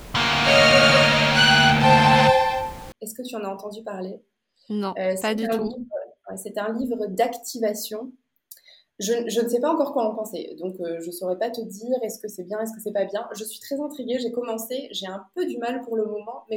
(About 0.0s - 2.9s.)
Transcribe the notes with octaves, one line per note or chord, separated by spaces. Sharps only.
D2 A#3
C#5 D#5 F6
G5 F#6
C5 G5 A5